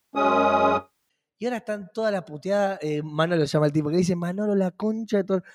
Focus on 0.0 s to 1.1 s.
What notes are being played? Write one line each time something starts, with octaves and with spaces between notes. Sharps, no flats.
F#2 G#3 C#4 D#6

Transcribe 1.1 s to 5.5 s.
Y ahora están todas las puteadas, eh, Manolo llama el tipo, que dice, Manolo, la concha de todo.